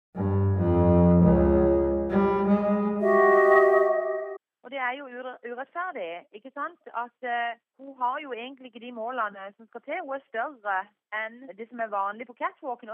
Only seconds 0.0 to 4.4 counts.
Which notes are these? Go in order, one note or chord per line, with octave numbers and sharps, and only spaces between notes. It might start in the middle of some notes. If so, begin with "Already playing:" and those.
G2
F2
C#2
G3
G#3
F#4 G4 D#5 E5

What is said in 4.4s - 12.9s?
Og det er jo urettferdig, ikke sant. At uh, hun har jo egentlig ikke de målene som skal til. Hun er større enn det som er vanlig på catwalken.